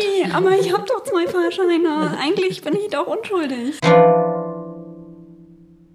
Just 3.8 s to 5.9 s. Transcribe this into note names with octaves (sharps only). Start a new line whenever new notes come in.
E3 F3 D4 F4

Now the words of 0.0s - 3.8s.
Bambi, aber ich habe doch zwei Fahrscheine. Eigentlich bin ich doch unschuldig.